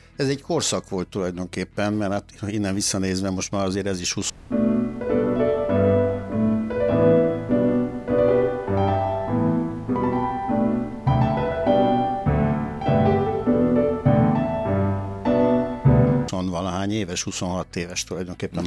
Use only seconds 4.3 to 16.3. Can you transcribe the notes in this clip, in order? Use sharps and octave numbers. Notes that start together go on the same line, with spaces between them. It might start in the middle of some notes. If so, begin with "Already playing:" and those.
B2 A3 D4
B4
B2 G3 D4 A4 D5
E5
A4 D5
D5
G2 G3 B3 D4 B4 E5
A2 A3 D4
B4
D5
A2 E3 B3 D4 B4 E5
B2 G3 B3 D4
B2 B3 D4 B4
D5
G4 B4
G2 G3 D4 A5
G5
E5 A5
A2 E3 B3
B2 G3 B3
B5
A5
G5 B5
B2 A3 D4
D2 D3 A3 G5 B5
E5 A5
B4 E5
B4 E5
B2 G3 D4 D5 G5
D2 D3 A3
G5
G2 D3 A3 D4 B4 E5
G4
A4
E2 B2 B3 D4 A4
A4 D5
E2 D3 A3 D4 D5 G5
E5 A5
G2 G3 D4
B2 B3 D4 E5 A5
D2 D3 G3 B3 D4